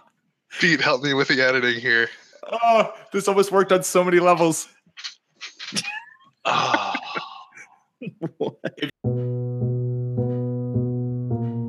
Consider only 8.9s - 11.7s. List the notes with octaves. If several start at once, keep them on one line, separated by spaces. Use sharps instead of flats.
B2 B3
B2
B2 B3
B2
A#2 A#3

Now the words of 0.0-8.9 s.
Pete, help me with the editing here. Oh, this almost worked on so many levels. oh. if